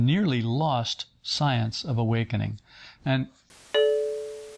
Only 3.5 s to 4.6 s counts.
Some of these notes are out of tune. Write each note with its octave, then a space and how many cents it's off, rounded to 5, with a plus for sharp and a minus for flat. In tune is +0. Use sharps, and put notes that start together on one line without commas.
A4 -30 D5 -15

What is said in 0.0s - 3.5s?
nearly lost science of awakening. And